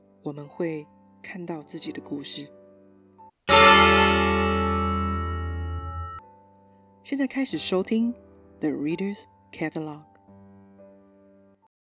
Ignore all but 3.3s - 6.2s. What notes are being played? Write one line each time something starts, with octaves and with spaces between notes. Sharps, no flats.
E2 G3 C#4 F4 A4 D6 E6 A#6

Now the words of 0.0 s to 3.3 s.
我们会看到自己的故事。